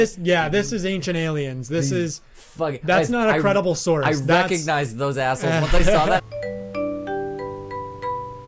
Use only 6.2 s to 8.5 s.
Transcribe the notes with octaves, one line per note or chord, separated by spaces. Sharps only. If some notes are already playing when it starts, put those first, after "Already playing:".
Already playing: A2
D5
G3 B4
D4 E4 D5
D3 G4 G5
G2 B4 B5
B2 B4 B5
B2 B4 B5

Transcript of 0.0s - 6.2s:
This yeah. This is ancient aliens. This is fucking. That's guys, not a I- credible source. I That's- recognized those assholes once I saw that.